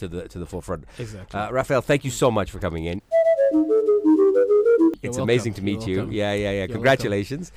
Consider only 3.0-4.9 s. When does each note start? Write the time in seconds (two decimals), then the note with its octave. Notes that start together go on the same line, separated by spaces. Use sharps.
3.12 E5
3.24 E5
3.37 C#5
3.52 D#4
3.69 A4
3.86 G#4
4.04 D#4
4.17 G4
4.34 B4
4.48 G#4
4.64 A#4
4.79 E4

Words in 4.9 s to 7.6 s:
it's welcome. amazing to meet you. welcome. Yeah, yeah, yeah. welcome. Congratulations.